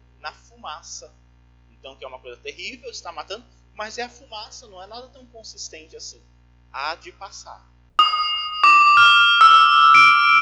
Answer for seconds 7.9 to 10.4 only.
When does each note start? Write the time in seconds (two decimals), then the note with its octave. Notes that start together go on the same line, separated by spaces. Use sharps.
7.99 D#6
8.64 D6
8.97 F6
9.41 E6
9.94 D7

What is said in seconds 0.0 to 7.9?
Na fumaça. Então, que é uma coisa terrível, está matando, mas é a fumaça, não é nada tão consistente assim. Há de passar.